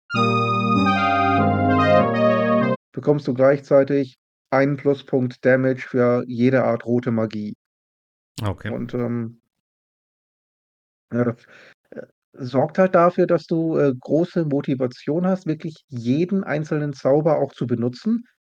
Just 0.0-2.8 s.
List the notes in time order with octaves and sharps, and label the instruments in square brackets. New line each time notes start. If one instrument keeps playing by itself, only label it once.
[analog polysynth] F6
A#2 G3 A#3 D#6
G2 G3 C#4 D#6
G5
F5
G2 D#3 G#3 C4
C5
D#5
C5
A#2 G3 A#3 C#5
D#5
C#5
C3 G3 A#3 C5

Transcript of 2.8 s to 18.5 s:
bekommst du gleichzeitig einen Pluspunkt Damage für jede Art rote Magie. Okay. Und, ähm ja, das, äh, sorgt halt dafür, dass du, äh, große Motivation hast, wirklich jeden einzelnen Zauber auch zu benutzen,